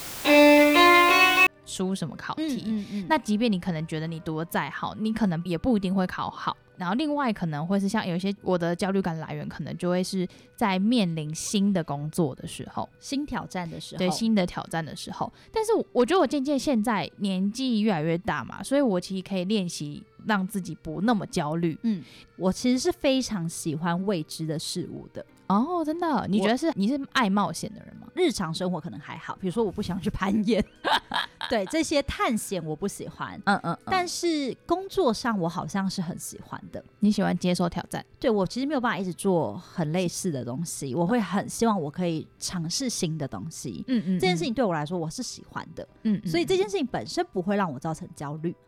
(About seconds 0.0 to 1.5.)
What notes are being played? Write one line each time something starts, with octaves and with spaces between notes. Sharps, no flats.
D4
F4
F#4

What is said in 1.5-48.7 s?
出什么考题。嗯嗯嗯，那即便你可能觉得你读的再好，你可能也不一定会考好。然后另外可能会是像有一些我的焦虑感来源，可能就会是在面临新的工作的时候，新挑战的时候，对，新的挑战的时候。但是我觉得我渐渐现在年纪越来越大嘛，所以我其实可以练习让自己不那么焦虑。嗯，我其实是非常喜欢未知的事物的。哦，真的？你觉得是你是爱冒险的人吗？日常生活可能还好，比如说我不想去攀岩。对这些探险我不喜欢，嗯嗯，嗯，但是工作上我好像是很喜欢的。你喜欢接受挑战？对，我其实没有办法一直做很类似的东西，我会很希望我可以尝试新的东西。嗯嗯，这件事情对我来说我是喜欢的，嗯，所以这件事情本身不会让我造成焦虑。